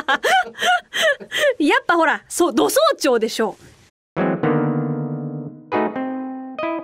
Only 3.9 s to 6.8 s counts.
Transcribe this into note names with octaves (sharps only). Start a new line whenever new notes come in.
E3 F#3 G#3 C4
D3 D#3 A#3 B3
A3 D#4 F#4 G#4 B4
C4
E4 D#5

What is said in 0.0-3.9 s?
やっぱほら、そう、土早朝でしょう。